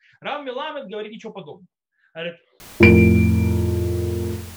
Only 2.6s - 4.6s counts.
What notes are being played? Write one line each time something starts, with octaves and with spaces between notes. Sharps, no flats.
F2 A2 A#4 D7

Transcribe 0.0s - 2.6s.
Рав Миламед говорит ничего подобного. Говорит,